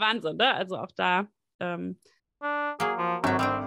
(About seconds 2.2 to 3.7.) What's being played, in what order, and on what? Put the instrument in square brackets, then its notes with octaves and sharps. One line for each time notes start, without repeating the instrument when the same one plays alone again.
[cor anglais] D4
[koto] F#3 A#3 [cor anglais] G#4
[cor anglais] F3
[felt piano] G#1 [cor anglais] F#3 [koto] A3 E5
[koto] G3 A3 D4 [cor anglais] C4